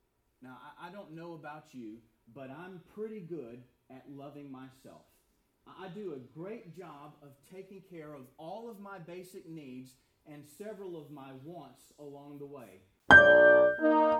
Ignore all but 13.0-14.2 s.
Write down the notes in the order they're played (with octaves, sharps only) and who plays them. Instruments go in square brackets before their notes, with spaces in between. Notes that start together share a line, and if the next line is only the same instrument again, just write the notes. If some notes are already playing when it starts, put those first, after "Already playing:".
[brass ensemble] B1 D5 [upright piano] G6
[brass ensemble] A#3 D#4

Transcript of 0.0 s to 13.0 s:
Now, I, don't know about you, but I'm pretty good at loving myself. I do a great job of taking care of all of my basic needs and several of my wants along the way.